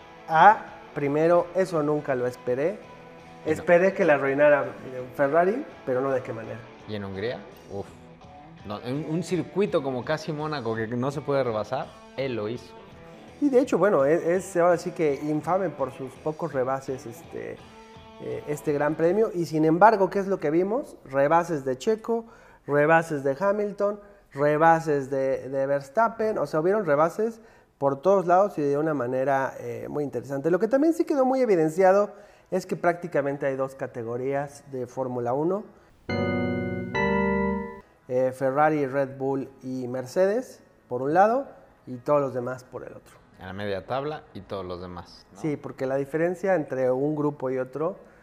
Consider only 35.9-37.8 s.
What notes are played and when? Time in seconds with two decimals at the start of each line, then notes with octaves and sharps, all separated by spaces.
36.09 G1 A#2 F#3 B3 F#6 C7
36.94 D2 G3 A#4 A5 B5 B6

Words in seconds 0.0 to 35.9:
a primero. Eso nunca lo esperé. Esperé que la arruinara Ferrari, pero no de qué manera. ¿Y en Hungría? Uf. en un circuito como casi Mónaco que no se puede rebasar, él lo hizo. Y de hecho, bueno, es, ahora sí que infame por sus pocos rebases este, eh, este gran premio. Y sin embargo, ¿qué es lo que vimos? Rebases de Checo, rebases de Hamilton, rebases de, Verstappen. O sea, hubieron rebases por todos lados y de una manera eh, muy interesante. Lo que también sí quedó muy evidenciado es que prácticamente hay dos categorías de Fórmula 1.